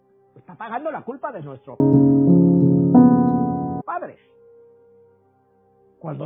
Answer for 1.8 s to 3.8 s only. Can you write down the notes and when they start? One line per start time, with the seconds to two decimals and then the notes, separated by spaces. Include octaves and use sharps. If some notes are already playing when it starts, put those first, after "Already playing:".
Already playing: C#3 D#4
1.93 C#3
2.27 F3
2.61 C#3
2.95 B3